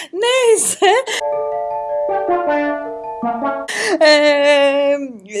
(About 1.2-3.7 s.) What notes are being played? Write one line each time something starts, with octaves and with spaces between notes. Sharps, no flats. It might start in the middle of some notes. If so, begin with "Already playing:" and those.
Already playing: A4 D5 F5 A5
A4
F5
A5
D5
G4 A4
F4 F5
D4 A5
E5
A#4
A5
A#3 D6
C#4 E5